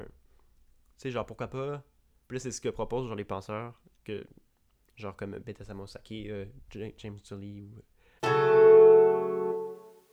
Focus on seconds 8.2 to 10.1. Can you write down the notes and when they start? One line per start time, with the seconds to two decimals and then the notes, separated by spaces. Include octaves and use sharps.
8.23 C#3 F#3 A3 A4